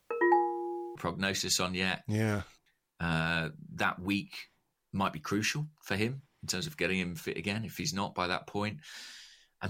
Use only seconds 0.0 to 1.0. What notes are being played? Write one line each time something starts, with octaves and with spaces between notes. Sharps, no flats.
A#4
F4
G#5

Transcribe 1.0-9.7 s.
prognosis on yet. Yeah, Uh, that week might be crucial for him in terms of getting him fit again. If he's not by that point, I'm